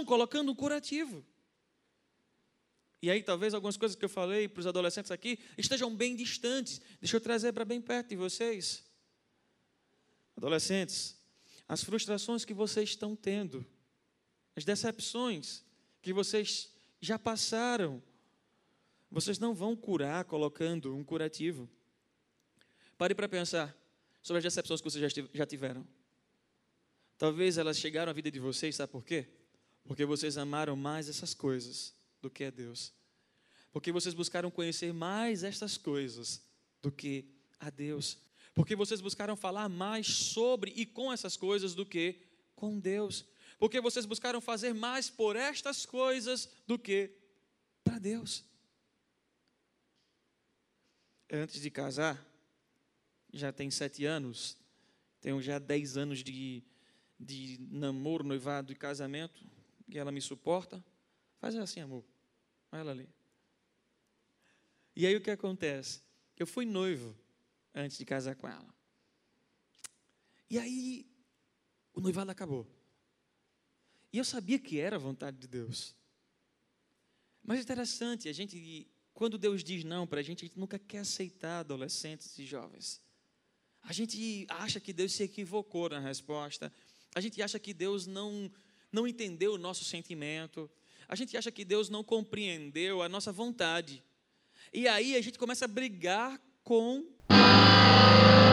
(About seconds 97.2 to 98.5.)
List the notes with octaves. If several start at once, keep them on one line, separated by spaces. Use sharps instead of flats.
G#2 B4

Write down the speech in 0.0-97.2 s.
colocando um curativo. E aí, talvez algumas coisas que eu falei para os adolescentes aqui estejam bem distantes. Deixa eu trazer para bem perto de vocês. Adolescentes, as frustrações que vocês estão tendo, as decepções que vocês já passaram, vocês não vão curar colocando um curativo. Pare para pensar sobre as decepções que vocês já tiveram. Talvez elas chegaram à vida de vocês, sabe por quê? Porque vocês amaram mais essas coisas do que a Deus. Porque vocês buscaram conhecer mais estas coisas do que a Deus porque vocês buscaram falar mais sobre e com essas coisas do que com Deus. Porque vocês buscaram fazer mais por estas coisas do que para Deus. Antes de casar, já tem sete anos, tenho já dez anos de, de namoro, noivado e casamento, e ela me suporta. Faz assim, amor. Olha ela ali. E aí o que acontece? Eu fui noivo antes de casar com ela. E aí, o noivado acabou. E eu sabia que era a vontade de Deus. Mas interessante, a gente, quando Deus diz não para a gente, a gente nunca quer aceitar adolescentes e jovens. A gente acha que Deus se equivocou na resposta. A gente acha que Deus não, não entendeu o nosso sentimento. A gente acha que Deus não compreendeu a nossa vontade. E aí a gente começa a brigar com